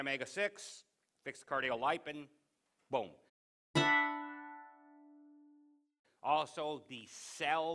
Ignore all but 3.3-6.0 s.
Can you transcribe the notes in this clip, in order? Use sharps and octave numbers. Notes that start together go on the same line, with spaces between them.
D4 E5 F#5 B5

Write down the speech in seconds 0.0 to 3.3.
omega 6, fixed cardiolipin, boom.